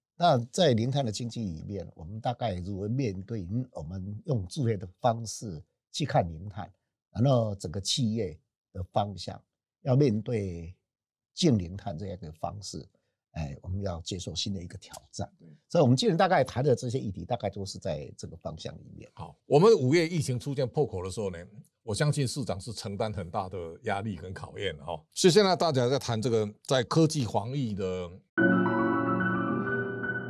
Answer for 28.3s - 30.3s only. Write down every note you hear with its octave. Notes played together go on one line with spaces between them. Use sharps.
A#2 F#3 C#4 E4 F#6
E6
B5
C#6
E6
E6
F#6
D6
B2 G3 B3 D6
F#6
F#6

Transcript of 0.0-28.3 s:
那在零碳的经济里面，我们大概如何面对我们用智慧的方式去看零碳，然后整个企业的方向要面对净零碳这样的方式，哎，我们要接受新的一个挑战。所以，我们今天大概谈的这些议题，大概都是在这个方向里面。好，我们五月疫情出现破口的时候呢，我相信市长是承担很大的压力跟考验哈。所以现在大家在谈这个在科技防疫的。